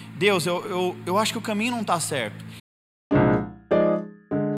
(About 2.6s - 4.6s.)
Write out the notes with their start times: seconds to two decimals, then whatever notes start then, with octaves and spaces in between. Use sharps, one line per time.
3.11 C2 A#2 F3 G#3 D4
3.71 F3 G#3 D#4 G#4 D5
4.31 D3 G#3